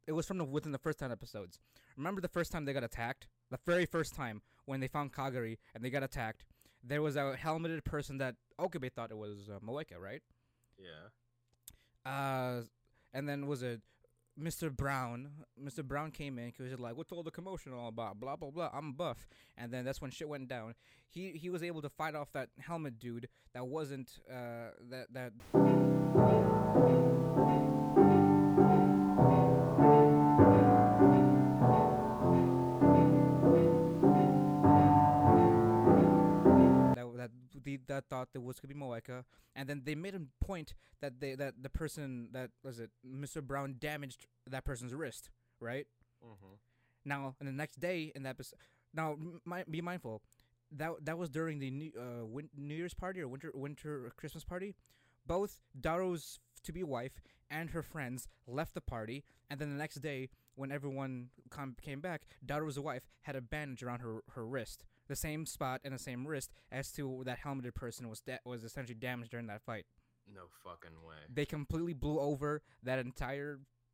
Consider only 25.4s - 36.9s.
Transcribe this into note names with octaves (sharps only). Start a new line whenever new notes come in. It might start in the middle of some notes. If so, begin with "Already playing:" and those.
C3 E3 G3 D4
B1 A2 E3 G3
C3 E3 B3
D3 A3 C4 G4
G2 D3 G3 D4 G4
D2 D3 G3
E1 E2 C3 E3
D3 A3 D4 A4
A1 A2 G3 B3 D4
C3 G3 D4
E1 E2 B2 A3
F2 C3 F3
F1 F2 E3 G3 D4
G2 E3 B3 F4
D3 G3 C4
A1 G2 D3
A1 A2 F3
F2 E3 G3 D4 G4
F1 F2 C3 G3 C4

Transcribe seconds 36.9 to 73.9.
that that that thought that was gonna be Moeka, and then they made him point that they that the person that was it Mr. Brown damaged that person's wrist, right? Mm-hmm. Now, in the next day in that episode, now m- mi- be mindful that that was during the new uh win- New Year's party or winter winter Christmas party. Both Daru's to be wife and her friends left the party, and then the next day when everyone com- came back, Daru's wife had a bandage around her her wrist, the same spot and the same wrist as to that helmeted person was da- was essentially damaged during that fight. No fucking way. They completely blew over that entire